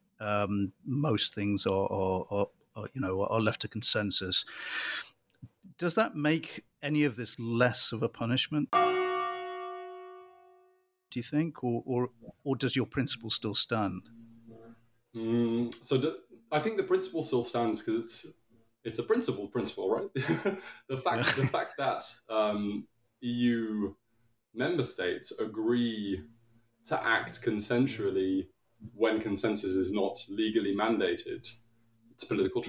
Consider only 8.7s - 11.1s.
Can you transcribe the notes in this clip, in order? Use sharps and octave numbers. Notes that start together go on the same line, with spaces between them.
F#4 F5 D6